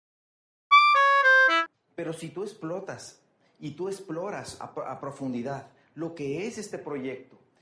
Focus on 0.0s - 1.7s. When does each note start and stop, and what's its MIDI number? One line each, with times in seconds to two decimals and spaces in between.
0.71 0.94 86
0.94 1.21 73
1.23 1.44 72
1.48 1.59 64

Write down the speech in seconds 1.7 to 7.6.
pero si tú explotas y tú exploras a profundidad lo que es este proyecto